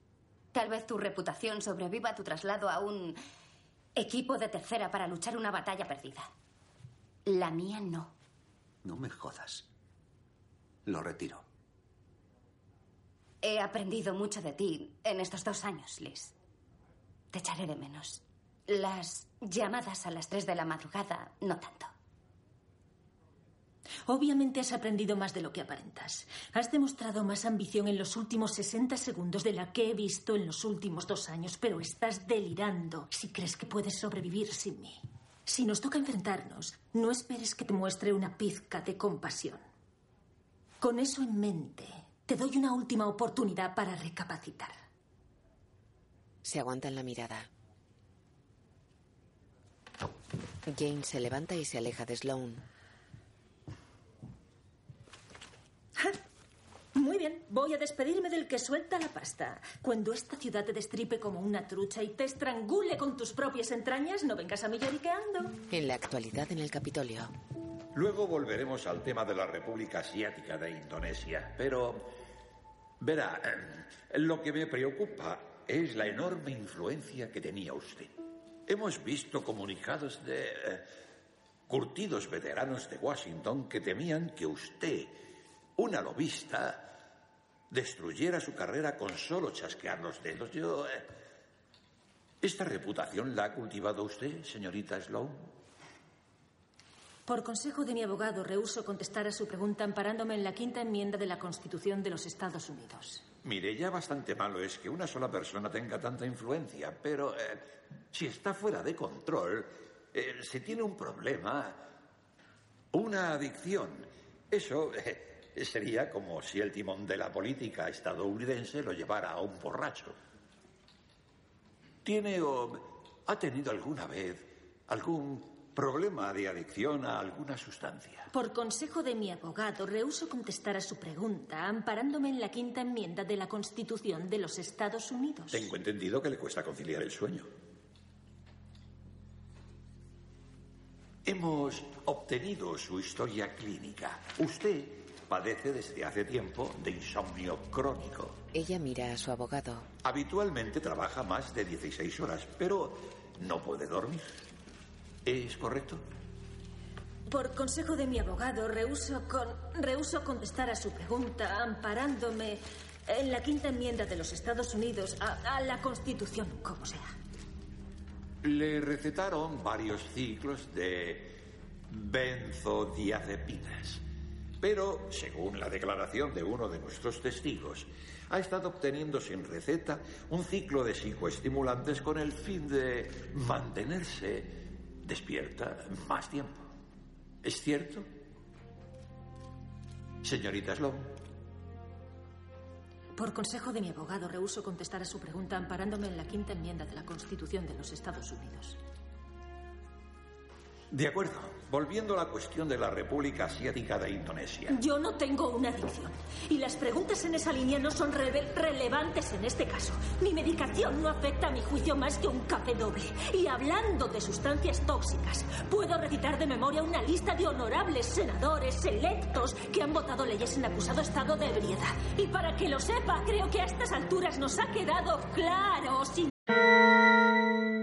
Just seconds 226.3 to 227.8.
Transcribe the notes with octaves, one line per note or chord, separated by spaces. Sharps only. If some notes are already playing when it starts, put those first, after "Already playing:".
A3 A#4 B6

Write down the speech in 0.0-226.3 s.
Tal vez tu reputación sobreviva a tu traslado a un equipo de tercera para luchar una batalla perdida. La mía no. No me jodas. Lo retiro. He aprendido mucho de ti en estos dos años, Liz. Te echaré de menos. Las llamadas a las tres de la madrugada, no tanto. Obviamente has aprendido más de lo que aparentas. Has demostrado más ambición en los últimos 60 segundos de la que he visto en los últimos dos años, pero estás delirando si crees que puedes sobrevivir sin mí. Si nos toca enfrentarnos, no esperes que te muestre una pizca de compasión. Con eso en mente, te doy una última oportunidad para recapacitar. Se aguantan la mirada. Jane se levanta y se aleja de Sloan. Muy bien, voy a despedirme del que suelta la pasta. Cuando esta ciudad te destripe como una trucha y te estrangule con tus propias entrañas, no vengas a mí lloriqueando. En la actualidad en el Capitolio. Luego volveremos al tema de la República Asiática de Indonesia, pero verá, eh, lo que me preocupa es la enorme influencia que tenía usted. Hemos visto comunicados de eh, curtidos veteranos de Washington que temían que usted, una lobista, destruyera su carrera con solo chasquear los dedos. Yo. eh, ¿Esta reputación la ha cultivado usted, señorita Sloan? Por consejo de mi abogado, rehuso contestar a su pregunta amparándome en la quinta enmienda de la Constitución de los Estados Unidos. Mire, ya bastante malo es que una sola persona tenga tanta influencia, pero eh, si está fuera de control, eh, si tiene un problema, una adicción, eso eh, sería como si el timón de la política estadounidense lo llevara a un borracho. ¿Tiene o ha tenido alguna vez algún problema de adicción a alguna sustancia? Por consejo de mi abogado, rehuso contestar a su pregunta amparándome en la quinta enmienda de la Constitución de los Estados Unidos. Tengo entendido que le cuesta conciliar el sueño. Hemos obtenido su historia clínica. Usted padece desde hace tiempo de insomnio crónico. Ella mira a su abogado. Habitualmente trabaja más de 16 horas, pero no puede dormir. ¿Es correcto? Por consejo de mi abogado, rehuso, con, rehuso contestar a su pregunta amparándome en la quinta enmienda de los Estados Unidos a, a la Constitución, como sea. Le recetaron varios ciclos de benzodiazepinas. Pero, según la declaración de uno de nuestros testigos, ha estado obteniendo sin receta un ciclo de psicoestimulantes con el fin de mantenerse despierta más tiempo. ¿Es cierto? Señorita Sloan. Por consejo de mi abogado, rehuso contestar a su pregunta amparándome en la quinta enmienda de la Constitución de los Estados Unidos. De acuerdo. Volviendo a la cuestión de la República Asiática de Indonesia. Yo no tengo una adicción. Y las preguntas en esa línea no son rele- relevantes en este caso. Mi medicación no afecta a mi juicio más que un café doble. Y hablando de sustancias tóxicas, puedo recitar de memoria una lista de honorables senadores electos que han votado leyes en acusado estado de ebriedad. Y para que lo sepa, creo que a estas alturas nos ha quedado claro, sin